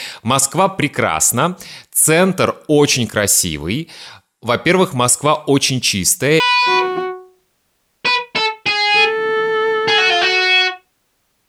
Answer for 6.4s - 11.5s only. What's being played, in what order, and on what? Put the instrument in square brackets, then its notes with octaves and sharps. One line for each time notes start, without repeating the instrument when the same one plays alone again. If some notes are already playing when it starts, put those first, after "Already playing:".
Already playing: [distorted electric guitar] B4
[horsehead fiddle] F#4
[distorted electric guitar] B4
A4
G#4
[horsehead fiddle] A4
[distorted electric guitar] G#4
F#4
F4
F#4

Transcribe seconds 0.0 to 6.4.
Москва прекрасна, центр очень красивый. Во-первых, Москва очень чистая,